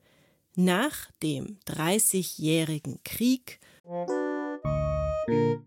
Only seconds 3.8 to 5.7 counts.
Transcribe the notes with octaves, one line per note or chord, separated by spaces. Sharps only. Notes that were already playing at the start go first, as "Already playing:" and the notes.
F3
D4 F#4 B4
A1 D2 D#5 C#6
A#2 D3 A#4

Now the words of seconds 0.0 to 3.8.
Nach dem Dreißigjährigen Krieg